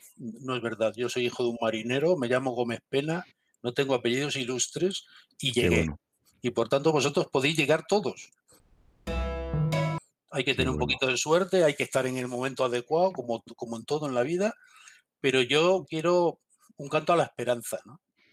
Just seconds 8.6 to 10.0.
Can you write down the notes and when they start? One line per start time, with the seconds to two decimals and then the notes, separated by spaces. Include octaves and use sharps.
9.07 C2 E3
9.53 D#3
9.72 E4 C#5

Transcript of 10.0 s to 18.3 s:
Hay que tener un poquito de suerte, hay que estar en el momento adecuado, como, como en todo en la vida, pero yo quiero un canto a la esperanza, ¿no?